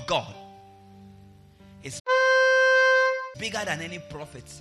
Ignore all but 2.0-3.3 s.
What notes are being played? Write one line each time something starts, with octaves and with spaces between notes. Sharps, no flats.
C5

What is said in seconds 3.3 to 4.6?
bigger than any prophets